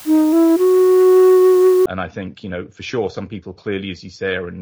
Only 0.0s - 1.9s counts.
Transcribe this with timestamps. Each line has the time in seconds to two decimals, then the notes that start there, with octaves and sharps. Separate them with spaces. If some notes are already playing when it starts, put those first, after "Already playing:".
0.06 D#4
0.33 E4
0.58 F#4